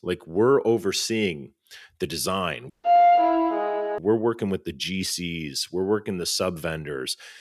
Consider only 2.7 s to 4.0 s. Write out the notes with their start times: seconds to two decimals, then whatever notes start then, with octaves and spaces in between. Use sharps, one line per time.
2.86 F5
3.20 E4
3.53 G#3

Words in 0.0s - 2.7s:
Like we're overseeing the design.